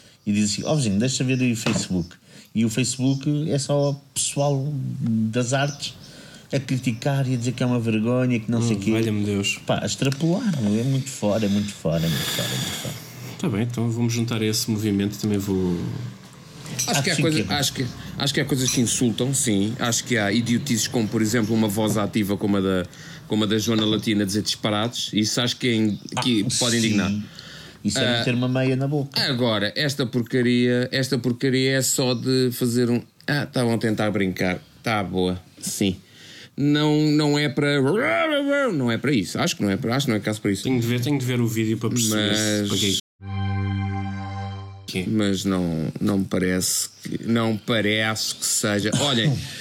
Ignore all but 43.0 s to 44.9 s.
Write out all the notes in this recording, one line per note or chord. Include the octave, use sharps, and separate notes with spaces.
G2 G5 C6